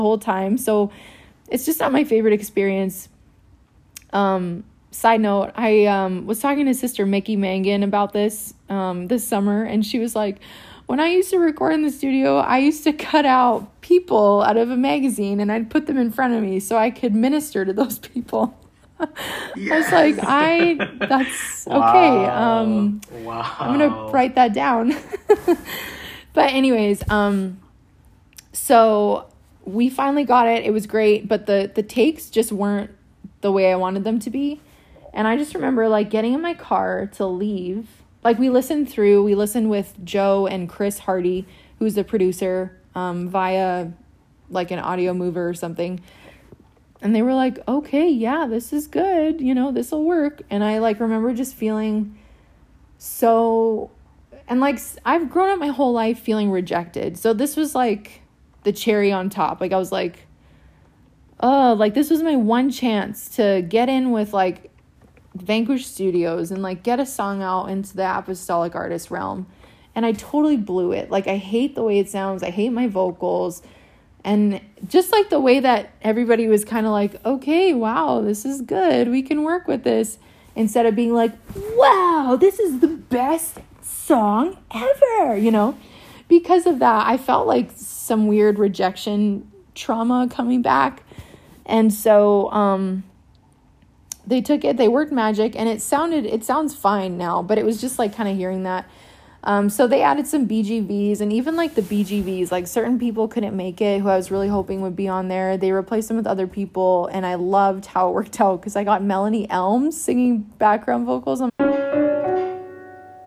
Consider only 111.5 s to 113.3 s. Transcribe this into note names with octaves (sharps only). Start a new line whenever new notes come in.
C#4
D4
F#4